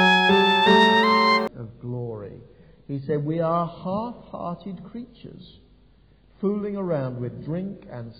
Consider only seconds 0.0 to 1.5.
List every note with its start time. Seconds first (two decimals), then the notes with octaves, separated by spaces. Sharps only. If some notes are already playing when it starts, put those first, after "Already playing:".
Already playing: F#3 G#5
0.29 G3 A5
0.66 G3 A3 A#5
1.03 C6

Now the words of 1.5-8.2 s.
of Glory. He said, We are half hearted creatures, fooling around with drink and